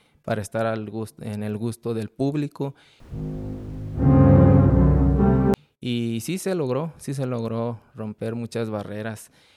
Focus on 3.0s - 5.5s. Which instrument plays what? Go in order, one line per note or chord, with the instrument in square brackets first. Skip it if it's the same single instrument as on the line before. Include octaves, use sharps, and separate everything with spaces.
[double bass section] G#1
G1 D2 G2 C#3 F3 C4
C2 F#2 D3
C3 G3 A3